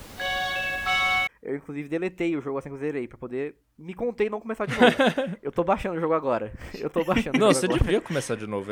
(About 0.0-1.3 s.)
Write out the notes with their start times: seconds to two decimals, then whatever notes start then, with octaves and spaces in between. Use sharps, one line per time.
0.19 C#5 F#5 G#6 C#7 F#7
0.53 G#6 E7
0.86 C#5 F#5 C#6 E6 C#7 F#7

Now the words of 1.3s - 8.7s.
Eu inclusive deletei o jogo assim que eu zerei, pra poder me conter e não começar de novo. eu tô baixando o jogo agora. Eu tô baixando o Não, jogo você agora. devia começar de novo.